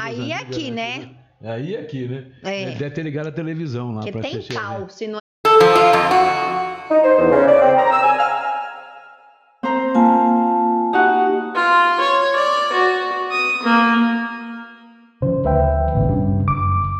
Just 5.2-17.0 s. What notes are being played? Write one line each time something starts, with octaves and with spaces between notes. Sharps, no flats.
A4
F3
F4
F2
F#4
D#4
C5
E2
C#3
D5
C4
A#5
E6
G#5
F6
C4 C5 A#5
A#3 F4 G#5 A5
D#4 F#4 G4 F#5
F4
C#5
D5
F#4
D#6
A#3
C#3 F3 C5
D2 B4 E5 G5
A1 B2 D3
G2 C#3
F#1 D6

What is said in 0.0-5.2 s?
Aí aqui, né? Aí aqui, né? É. Deve ter ligado a televisão lá Porque pra tem assistir, a cal gente, se não